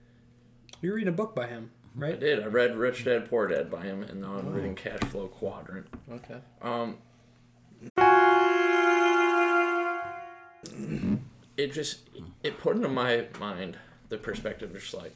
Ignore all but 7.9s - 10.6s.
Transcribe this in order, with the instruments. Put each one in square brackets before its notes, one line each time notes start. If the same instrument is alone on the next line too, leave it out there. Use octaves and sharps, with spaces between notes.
[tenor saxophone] F4 [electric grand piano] F#4 G#5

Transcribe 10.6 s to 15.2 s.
it just it put into my mind the perspective of just like